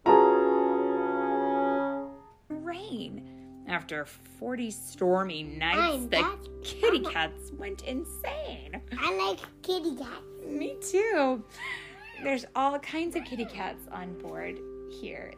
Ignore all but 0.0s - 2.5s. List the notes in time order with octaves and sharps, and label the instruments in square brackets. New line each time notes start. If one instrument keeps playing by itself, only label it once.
[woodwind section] C#3 C#4 [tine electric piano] F4 F#4 B4 [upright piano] G#4 A5 A#5